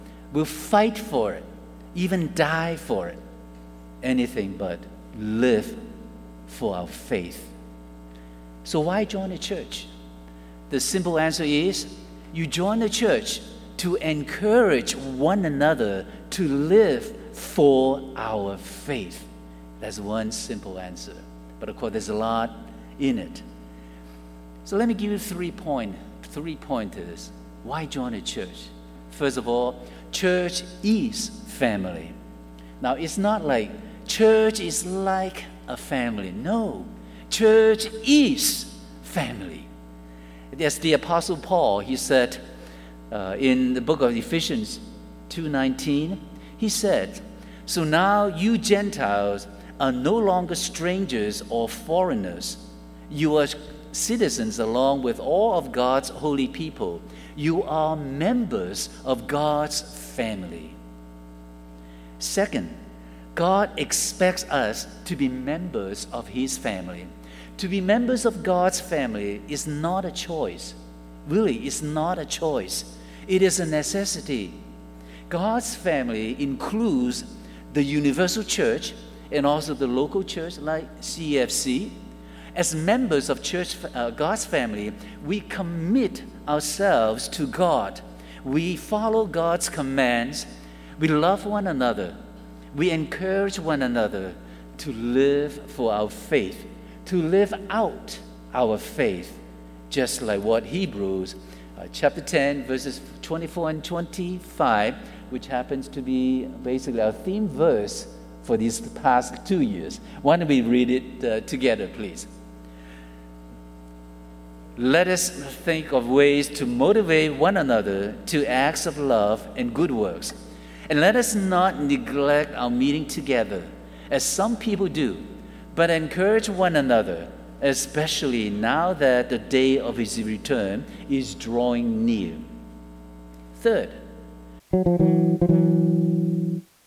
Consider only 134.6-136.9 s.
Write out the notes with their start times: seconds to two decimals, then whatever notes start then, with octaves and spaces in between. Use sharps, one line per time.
134.73 F#3
134.86 F3
134.99 E3 F#3
135.41 F3
135.49 E3 F#3